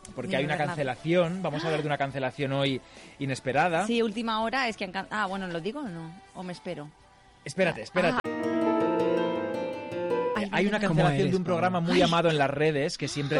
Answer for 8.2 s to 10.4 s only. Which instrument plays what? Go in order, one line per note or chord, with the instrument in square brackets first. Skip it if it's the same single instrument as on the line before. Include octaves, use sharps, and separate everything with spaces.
[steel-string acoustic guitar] A#3 [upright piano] D#4
[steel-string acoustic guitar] A#3 [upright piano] E4
[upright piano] E4
[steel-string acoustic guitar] D4 [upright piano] A4
[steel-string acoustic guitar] F3 [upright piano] A#4
[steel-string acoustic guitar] F3 [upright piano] B4
[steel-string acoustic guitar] A#3 [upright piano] C5
[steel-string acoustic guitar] G#2
D4
D4
F3
[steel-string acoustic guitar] D4 [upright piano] B4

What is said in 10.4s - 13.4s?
Ay, Hay una cancelación ¿Cómo de un programa muy amado en las redes que siempre